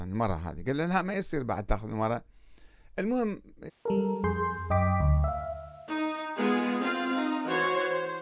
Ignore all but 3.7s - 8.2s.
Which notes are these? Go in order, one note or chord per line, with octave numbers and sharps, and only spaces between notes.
G3 A4 A#4
F2 G#4 C6 G6
F#2 D#5 G5 D6 B6
D2
E5 F5
D#4
G#3 B3 F4 G#4
C4 F4 F5
D#4
E3 F#4 C5 C#5
C5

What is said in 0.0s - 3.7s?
المرأة هذه. قال لا ما يصير بعد تأخذ المرأة المهم